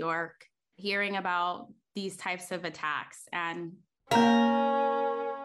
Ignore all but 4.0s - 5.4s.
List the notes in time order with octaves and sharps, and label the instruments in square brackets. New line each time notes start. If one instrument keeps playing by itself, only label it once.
[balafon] A#3 F5 [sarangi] C#4 [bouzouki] A#4